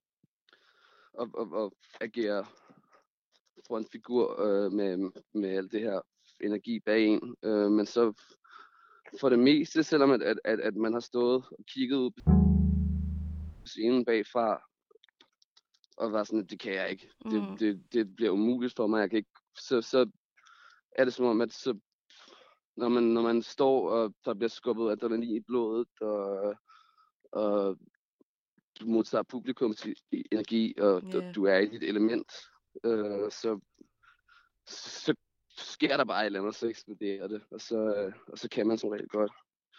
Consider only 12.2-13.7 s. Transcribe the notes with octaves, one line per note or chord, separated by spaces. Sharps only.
D#2 F#3 G#3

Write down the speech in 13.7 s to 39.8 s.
scenen bagfra, og var sådan, at det kan jeg ikke. Mm. Det, det, det bliver umuligt for mig. Jeg kan ikke. Så, så er det som om, at så, når, man, når man står, og der bliver skubbet adrenalin i blodet, og, og du modtager publikums energi, og yeah. du er i dit element, øh, så, så sker der bare et eller andet, så eksploderer det, og så, og så kan man som regel godt.